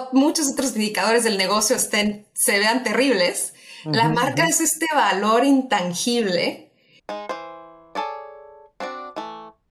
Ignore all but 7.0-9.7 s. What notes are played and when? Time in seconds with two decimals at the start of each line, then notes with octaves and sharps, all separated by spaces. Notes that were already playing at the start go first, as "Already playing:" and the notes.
7.09 G#3 D#4
7.29 E3 C5
7.95 G#4 A4 C#5 D5
8.80 C4 D4 F#4 D5
9.16 E3 A3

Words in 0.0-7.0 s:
muchos otros indicadores del negocio estén, se vean terribles, la marca es este valor intangible